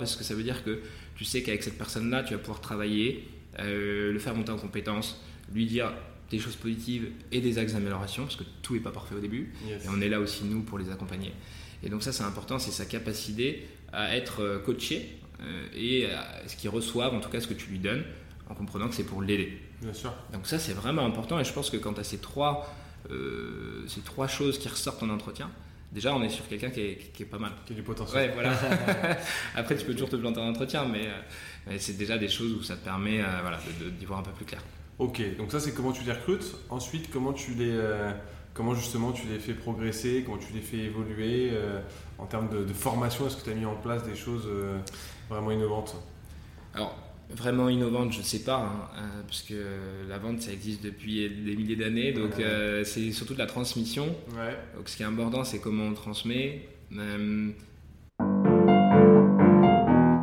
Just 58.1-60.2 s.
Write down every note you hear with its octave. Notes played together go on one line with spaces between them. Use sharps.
G1
G2 D3 F3 A3
G1 F5
G2 D3 F3 A3
G1
G2 D3 F3 A3
E1 F5
E2 B2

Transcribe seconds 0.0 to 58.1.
Parce que ça veut dire que tu sais qu'avec cette personne-là, tu vas pouvoir travailler, euh, le faire monter en compétences, lui dire des choses positives et des axes d'amélioration, parce que tout n'est pas parfait au début. Et on est là aussi, nous, pour les accompagner. Et donc ça, c'est important, c'est sa capacité à être euh, coaché euh, et à ce qu'il reçoive, en tout cas ce que tu lui donnes, en comprenant que c'est pour l'aider. Bien sûr. Donc ça, c'est vraiment important. Et je pense que quand tu as ces trois, ces trois choses qui ressortent en entretien, déjà on est sur quelqu'un qui est, pas mal. Qui a du potentiel. Ouais, voilà. Après, tu peux toujours te planter en entretien, mais, euh, c'est déjà des choses où ça te permet euh, voilà, d'y voir un peu plus clair. Ok, donc ça c'est comment tu les recrutes. Ensuite, comment tu les, euh, comment justement tu les fais progresser, comment tu les fais évoluer en termes de, de formation. Est-ce que tu as mis en place des choses vraiment innovantes? Alors, vraiment innovante, je ne sais pas, hein, euh, parce que la vente, ça existe depuis des milliers d'années, donc euh, c'est surtout de la transmission. Donc ce qui est important, c'est comment on transmet, euh,